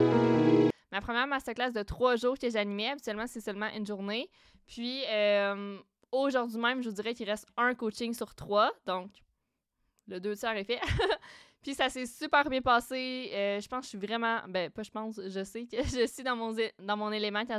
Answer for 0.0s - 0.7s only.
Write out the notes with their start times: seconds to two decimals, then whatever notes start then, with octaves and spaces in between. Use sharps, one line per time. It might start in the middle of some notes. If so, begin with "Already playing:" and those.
Already playing: B2 E4 G#4
0.12 A#3
0.34 D#3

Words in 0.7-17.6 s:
Ma première masterclass de trois jours que j'animais. Habituellement, c'est seulement une journée. Puis, Aujourd'hui même, je vous dirais qu'il reste un coaching sur trois. Donc, le deux tiers est fait. Puis ça s'est super bien passé. Euh, je pense que je suis vraiment. Ben, pas je pense, je sais que je suis dans mon, dans mon élément quand